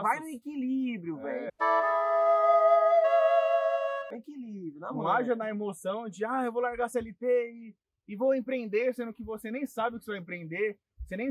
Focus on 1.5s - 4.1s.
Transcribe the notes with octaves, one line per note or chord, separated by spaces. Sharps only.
E4 A4 D5 E5
G#4
C#5